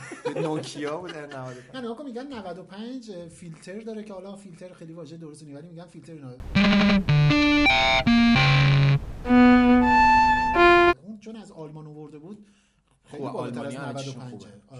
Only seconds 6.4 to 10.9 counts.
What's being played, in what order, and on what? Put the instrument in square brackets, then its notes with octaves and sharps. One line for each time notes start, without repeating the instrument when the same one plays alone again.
[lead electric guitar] G3 G#3
D3
D4
E5 G5
A#3
C#3 G5
[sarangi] B3
A5
F4